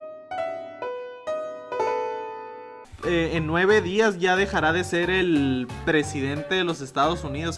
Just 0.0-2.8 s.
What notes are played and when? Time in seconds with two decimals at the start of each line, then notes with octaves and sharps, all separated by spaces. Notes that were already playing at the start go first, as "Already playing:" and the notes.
Already playing: D#5
0.31 F#5
0.38 E5
0.82 B4
1.27 D#5
1.72 B4
1.80 A4
1.87 B4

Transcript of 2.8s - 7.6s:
eh, en nueve días ya dejará de ser el presidente de los Estados Unidos.